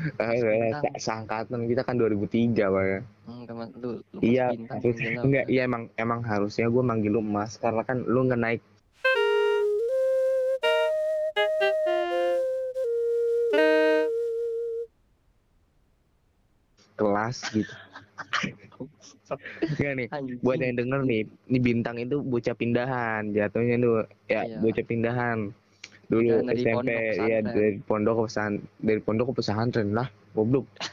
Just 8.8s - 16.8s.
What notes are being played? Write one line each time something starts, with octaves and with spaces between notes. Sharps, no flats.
C5
G#4 A#4
A#4
C5
A#4 D#5
G#4 D#5
G4
F4
C5
C5
A#4
D4 G#4
D#4 A#4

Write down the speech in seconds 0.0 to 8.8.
Ah, Bintang. se- seangkatan kita kan 2003 pak Enggak mas, lu, lu Iya, bintang, enggak, iya emang emang harusnya gue manggil lu emas karena kan lu nggak naik